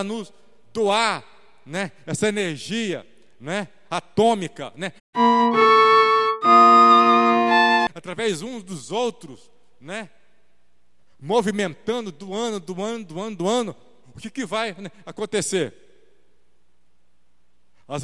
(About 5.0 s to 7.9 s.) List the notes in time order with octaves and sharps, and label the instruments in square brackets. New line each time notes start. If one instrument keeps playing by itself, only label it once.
[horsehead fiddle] A#3 [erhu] B5
[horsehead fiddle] A4 [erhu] C#6
[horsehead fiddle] A#3 F4 [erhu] D#6
[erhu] A5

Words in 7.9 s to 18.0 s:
através uns dos outros, né, movimentando, doando, doando, doando, doando, o que, que vai né, acontecer? As